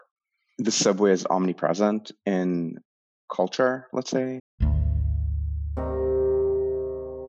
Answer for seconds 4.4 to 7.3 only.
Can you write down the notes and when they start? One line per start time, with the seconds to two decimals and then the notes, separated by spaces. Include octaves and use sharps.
4.60 G#1 D2
5.77 C3 D#3 A#5